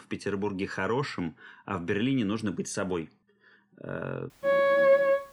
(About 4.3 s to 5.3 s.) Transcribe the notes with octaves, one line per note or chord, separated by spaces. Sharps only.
C#5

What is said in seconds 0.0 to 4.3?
в Петербурге хорошим, а в Берлине нужно быть собой. Э,